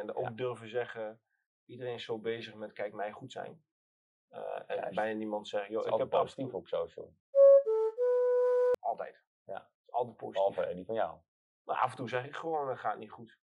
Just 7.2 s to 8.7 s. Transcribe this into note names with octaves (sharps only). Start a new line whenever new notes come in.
C#5
A4
B4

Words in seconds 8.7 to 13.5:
Altijd. Ja. Altijd positief. Behalve die van jou. Maar af en toe zeg ik gewoon, het gaat niet goed.